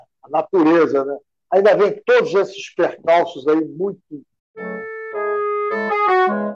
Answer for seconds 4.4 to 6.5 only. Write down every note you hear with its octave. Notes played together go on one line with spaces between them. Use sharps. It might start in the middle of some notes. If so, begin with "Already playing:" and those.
C#2 C#3 F#3 A3 A4
A2 G#3 G#4
A2 G#3 A4
G#4
F#4
E2 C#3 G#3